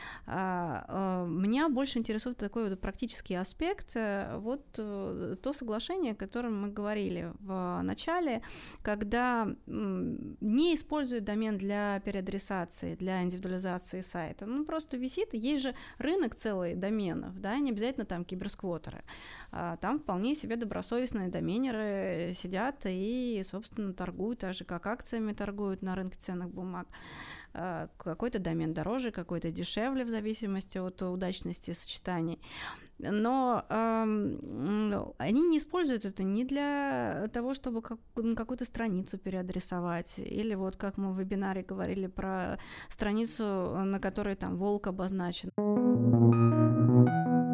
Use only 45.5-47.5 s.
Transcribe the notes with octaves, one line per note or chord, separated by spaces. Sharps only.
G#3
B3
A#2
A#2
A#3 D#6
D#4
B2
B2
E3 F#5
B3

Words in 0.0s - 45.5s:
Меня больше интересует такой вот практический аспект. Вот то соглашение, о котором мы говорили в начале, когда не используют домен для переадресации, для индивидуализации сайта. Ну, просто висит, есть же рынок целый доменов, да, не обязательно там киберсквотеры. Там вполне себе добросовестные доменеры сидят и, собственно, торгуют, так же как акциями торгуют на рынке ценных бумаг. Э, какой-то домен дороже, какой-то дешевле в зависимости от удачности сочетаний. Но э, они не используют это не для того, чтобы как, какую-то страницу переадресовать, или вот как мы в вебинаре говорили про страницу, на которой там волк обозначен.